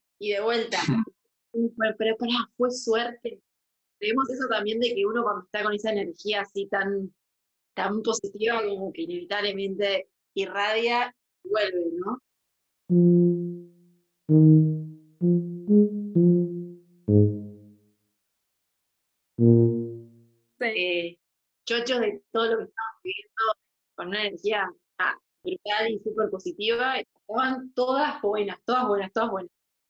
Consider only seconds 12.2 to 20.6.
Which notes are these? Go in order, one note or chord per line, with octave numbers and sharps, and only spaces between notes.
F3
D#3
F3
G#3
F3
G#2
A#2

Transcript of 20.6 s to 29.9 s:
Eh, chochos de todo lo que estamos viviendo con una energía ah, brutal y súper positiva, estaban todas buenas, todas buenas, todas buenas.